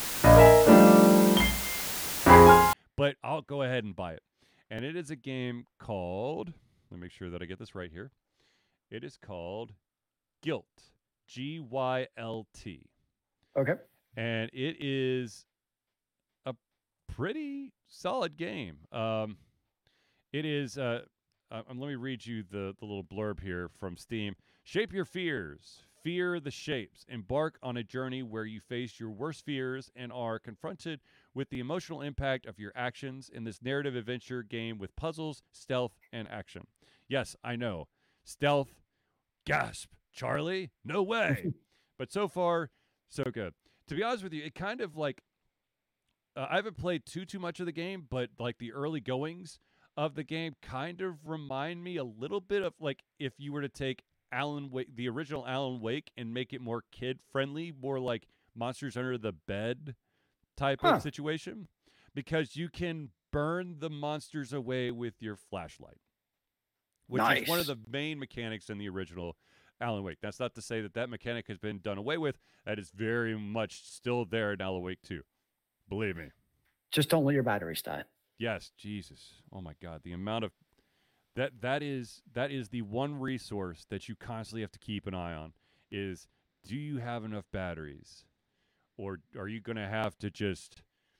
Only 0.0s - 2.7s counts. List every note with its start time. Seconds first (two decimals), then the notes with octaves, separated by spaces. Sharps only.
0.24 A#1 D#5 F5
0.36 A#4 D#5 E5 G#5
0.66 F3 G3 A3 D4 D#4
1.37 C7 G7
2.26 F2 C4 G#4 B5 C7
2.47 G#5 C6 F6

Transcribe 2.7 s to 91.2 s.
but I'll go ahead and buy it. And it is a game called. Let me make sure that I get this right here. It is called Guilt. G Y L T. Okay. And it is a pretty solid game. Um, it is. Uh, uh, let me read you the the little blurb here from Steam. Shape your fears. Fear the shapes. Embark on a journey where you face your worst fears and are confronted with the emotional impact of your actions in this narrative adventure game with puzzles, stealth, and action. Yes, I know. Stealth, gasp, Charlie, no way. but so far, so good. To be honest with you, it kind of like uh, I haven't played too too much of the game, but like the early goings of the game kind of remind me a little bit of like if you were to take Alan Wake, the original Alan Wake, and make it more kid friendly, more like Monsters Under the Bed type huh. of situation, because you can burn the monsters away with your flashlight, which nice. is one of the main mechanics in the original Alan Wake. That's not to say that that mechanic has been done away with. That is very much still there in Alan Wake 2. Believe me. Just don't let your batteries die. Yes, Jesus. Oh my God, the amount of that that is that is the one resource that you constantly have to keep an eye on is do you have enough batteries or are you going to have to just